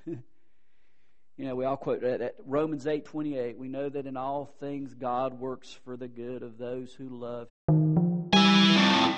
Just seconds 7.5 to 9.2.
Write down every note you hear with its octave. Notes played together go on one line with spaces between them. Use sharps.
D#3
F3
G3 E4 G#5
F2 A2